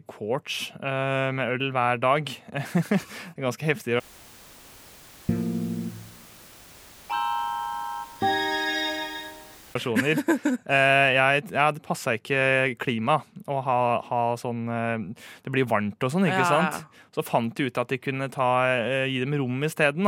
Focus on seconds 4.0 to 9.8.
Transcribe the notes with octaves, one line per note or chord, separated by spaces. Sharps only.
A2 F3 A#3
G#5 A#5 C6 E6 G6 G7
D#4 G4 G#6 A#6